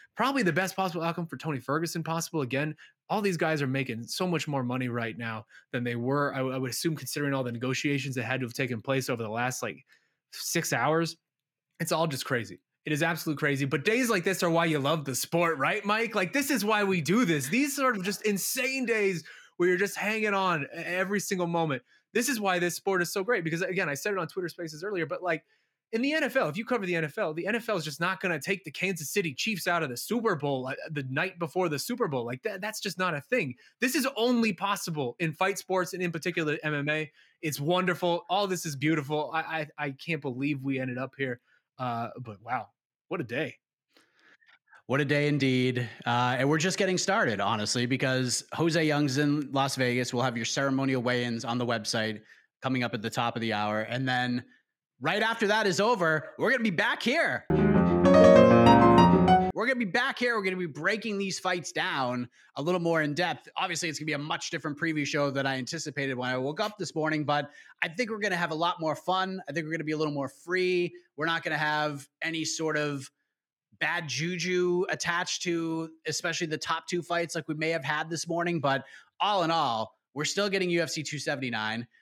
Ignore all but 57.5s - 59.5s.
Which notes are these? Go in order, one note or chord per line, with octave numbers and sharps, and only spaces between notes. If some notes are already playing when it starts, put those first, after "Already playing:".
Already playing: D#2 F#3
G#3
F2
F3
F#2 C#5
D#5
A#3 C#5
A#2 C5
A#2
C#2 A#5
F3 C6
F2 A#5
F#3
F#5